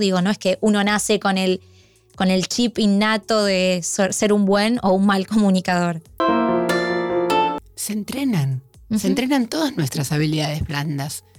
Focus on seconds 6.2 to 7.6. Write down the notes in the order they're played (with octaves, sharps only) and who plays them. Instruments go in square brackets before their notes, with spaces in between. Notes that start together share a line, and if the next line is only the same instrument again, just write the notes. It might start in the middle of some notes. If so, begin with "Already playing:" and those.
Already playing: [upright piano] E4 [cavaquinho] C5 E5
[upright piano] A#3
F3
[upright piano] F3 [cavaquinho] D5 F5
[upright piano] F3
F3
[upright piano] D4 [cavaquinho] A4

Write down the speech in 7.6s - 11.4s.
Se entrenan, se entrenan todas nuestras habilidades blandas,